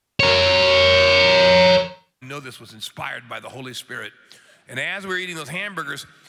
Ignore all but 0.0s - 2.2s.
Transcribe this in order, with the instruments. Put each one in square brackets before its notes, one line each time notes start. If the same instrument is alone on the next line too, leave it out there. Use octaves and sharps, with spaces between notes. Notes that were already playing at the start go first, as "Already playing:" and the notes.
[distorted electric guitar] A#4 C#5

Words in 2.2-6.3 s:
know this was inspired by the Holy Spirit. And as we were eating those hamburgers,